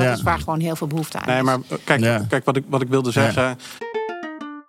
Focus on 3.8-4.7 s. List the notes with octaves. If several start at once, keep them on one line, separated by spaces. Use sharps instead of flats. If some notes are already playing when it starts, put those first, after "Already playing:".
A#4
A4
F4
D#4
D4